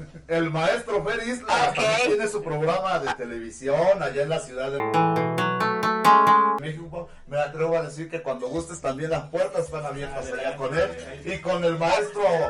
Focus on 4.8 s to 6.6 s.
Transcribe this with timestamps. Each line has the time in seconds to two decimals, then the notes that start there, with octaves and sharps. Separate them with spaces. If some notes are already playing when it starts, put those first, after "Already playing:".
Already playing: A2 G#3
4.94 E3
5.16 B2
5.38 F#3
5.60 A3
5.83 A3
6.04 G#3 C#4
6.27 G#3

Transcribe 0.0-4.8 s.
El maestro Fer Isla también tiene su programa de televisión allá en la Ciudad de